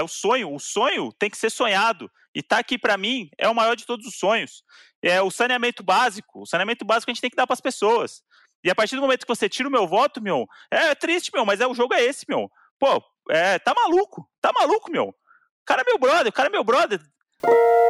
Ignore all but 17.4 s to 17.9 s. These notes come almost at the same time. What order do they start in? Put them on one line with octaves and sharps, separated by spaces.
F5 A#4 E5